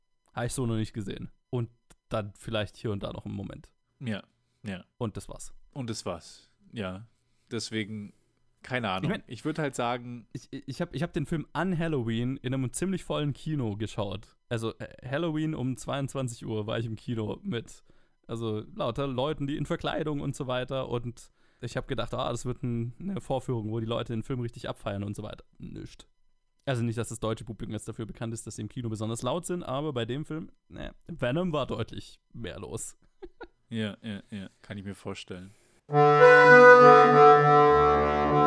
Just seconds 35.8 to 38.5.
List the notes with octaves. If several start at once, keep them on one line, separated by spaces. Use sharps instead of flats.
D3
B4
B3
D3
D3
D3
D2
D3
D3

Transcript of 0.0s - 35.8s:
Habe ich so noch nicht gesehen. Und dann vielleicht hier und da noch einen Moment. Ja, ja. Und das war's. Und das war's. Ja. Deswegen, keine Ahnung. Ich mein- ich würde halt sagen, Ich, ich habe ich hab den Film an Halloween in einem ziemlich vollen Kino geschaut. Also äh, Halloween um 22 Uhr war ich im Kino mit, also lauter Leuten, die in Verkleidung und so weiter. Und ich habe gedacht, ah, das wird ein, eine Vorführung, wo die Leute den Film richtig abfeiern und so weiter. Nicht. Also nicht, dass das deutsche Publikum jetzt dafür bekannt ist, dass sie im Kino besonders laut sind, aber bei dem Film, ne, Venom war deutlich mehr los. Ja, ja, ja, kann ich mir vorstellen.